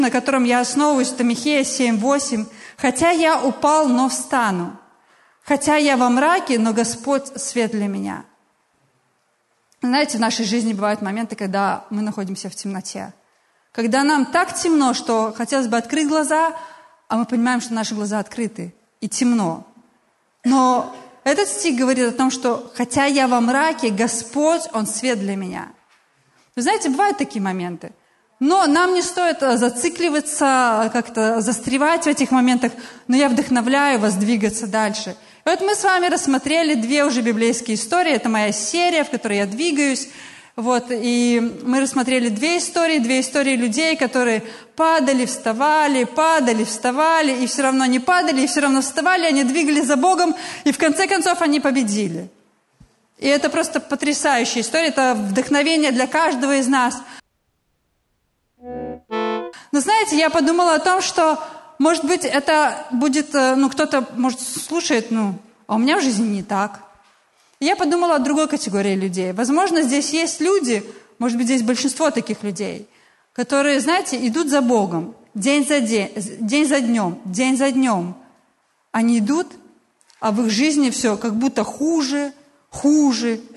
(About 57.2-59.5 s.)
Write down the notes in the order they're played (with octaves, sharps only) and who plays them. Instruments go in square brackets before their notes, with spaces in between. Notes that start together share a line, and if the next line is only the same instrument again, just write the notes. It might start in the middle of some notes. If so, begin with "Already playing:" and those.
[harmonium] D#2 B3
[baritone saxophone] A3 [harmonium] F4 B4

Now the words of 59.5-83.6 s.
Но знаете, я подумала о том, что, может быть, это будет, э, ну, кто-то, может, слушает, ну, а у меня в жизни не так. Я подумала о другой категории людей. Возможно, здесь есть люди, может быть, здесь большинство таких людей, которые, знаете, идут за Богом день за день, день за днем, день за днем. Они идут, а в их жизни все как будто хуже, хуже